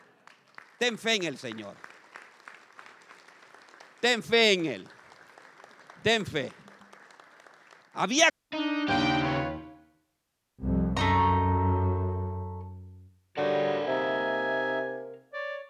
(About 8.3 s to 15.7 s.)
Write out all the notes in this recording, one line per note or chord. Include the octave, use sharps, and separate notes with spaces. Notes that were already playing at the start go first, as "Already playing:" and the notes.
D4 D#4
D#2 C#3 G4 F5 G5
F4 B4 C#5
C2 F2
F#2 A3 D#4 A#5
D3 G3 D#4 F#4 A#4 C#5 F5 F#5
C3 D#4 E5 G#5
C#5 D5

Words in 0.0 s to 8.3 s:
Ten fe en el Señor. Ten fe en Él. Ten fe. Había